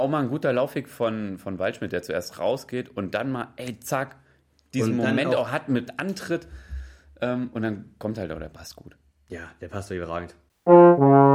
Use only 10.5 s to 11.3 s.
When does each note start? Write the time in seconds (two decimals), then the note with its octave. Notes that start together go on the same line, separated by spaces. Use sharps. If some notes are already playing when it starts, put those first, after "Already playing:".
10.67 F3
10.99 C#3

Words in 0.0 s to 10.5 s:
auch mal ein guter Laufweg von, von Waldschmidt, der zuerst rausgeht und dann mal, ey, zack, diesen Moment auch- auch, hat mit Antritt. Ähm, und dann kommt halt auch der Pass gut. Ja, der Pass war überragend.